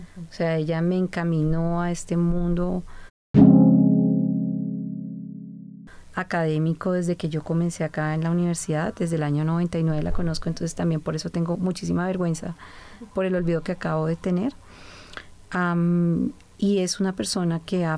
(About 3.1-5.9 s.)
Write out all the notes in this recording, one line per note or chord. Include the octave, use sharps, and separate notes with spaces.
C#3 F3 G#3 C4 C#4